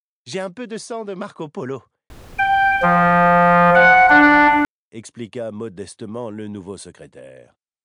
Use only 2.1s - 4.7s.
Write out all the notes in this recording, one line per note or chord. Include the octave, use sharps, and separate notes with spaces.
G5
F3
F#5
D4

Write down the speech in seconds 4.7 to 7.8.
expliqua modestement le nouveau secrétaire.